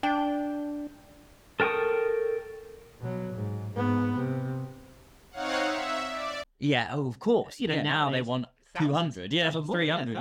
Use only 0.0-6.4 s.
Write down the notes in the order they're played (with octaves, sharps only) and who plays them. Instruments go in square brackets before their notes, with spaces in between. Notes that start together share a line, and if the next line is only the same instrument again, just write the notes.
[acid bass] D4 [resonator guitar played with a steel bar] G5
[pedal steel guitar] A4 A#4 G5 C#6 D#6
[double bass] B2 F#3
G#2
G#2 B3
C3
[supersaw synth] C4 D#4 C#5 F5 F#5
E5
D5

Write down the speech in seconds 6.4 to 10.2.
Yeah, oh, of course. You know, Yeah, now they nowadays, want 200. Yeah, 300.